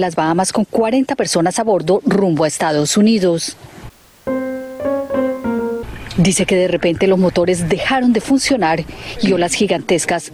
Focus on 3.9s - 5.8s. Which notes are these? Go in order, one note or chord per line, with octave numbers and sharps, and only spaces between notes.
C4 C5
D5
C#4 C#5
C#5
C4 C5
A#3 A#4
A#3 A#4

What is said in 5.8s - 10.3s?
Dice que de repente los motores dejaron de funcionar y olas gigantescas